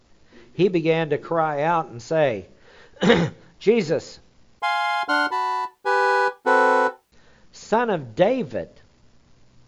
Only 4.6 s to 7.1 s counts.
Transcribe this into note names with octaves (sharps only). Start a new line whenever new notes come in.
F5 G#5 C6
D4 F#5 C6 F6
F#4 A5 B5
G4 B4 G#5
C4 F#4 A4 B4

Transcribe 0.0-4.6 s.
he began to cry out and say, Jesus,